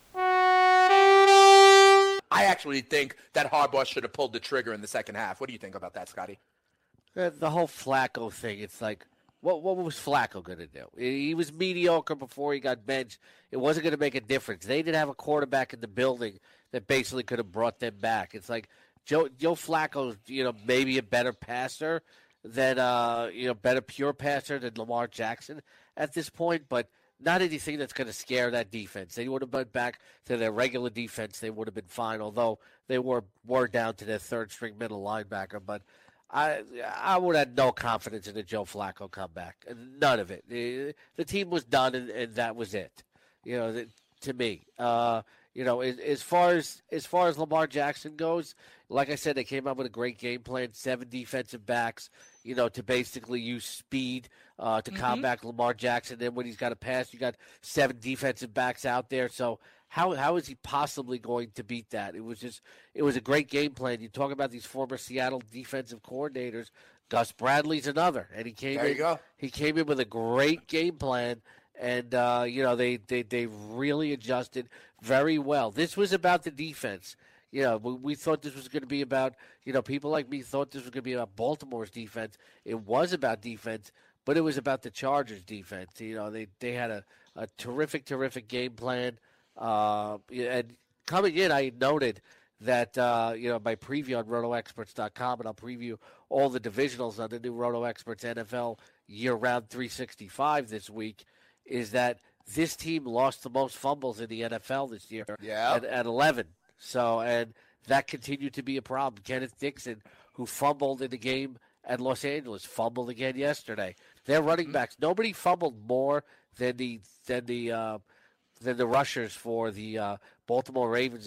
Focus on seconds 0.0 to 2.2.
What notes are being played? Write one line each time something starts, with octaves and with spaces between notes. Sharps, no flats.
F#4
G4
G4